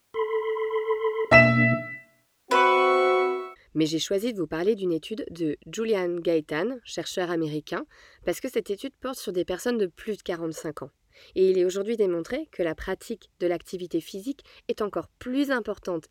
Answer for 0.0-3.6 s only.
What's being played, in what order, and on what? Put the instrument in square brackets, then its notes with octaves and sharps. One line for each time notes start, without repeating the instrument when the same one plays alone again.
[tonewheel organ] A4 B5 C6
[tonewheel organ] B2 A#3 D4 [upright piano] E5 B6 E7
[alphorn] C4 [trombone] F#4 [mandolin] B4 [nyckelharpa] E5 C#6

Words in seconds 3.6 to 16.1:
Mais j'ai choisi de vous parler d'une étude de Julian Gaetan, chercheur américain, parce que cette étude porte sur des personnes de plus de 45 ans. Et il est aujourd'hui démontré que la pratique de l'activité physique est encore plus importante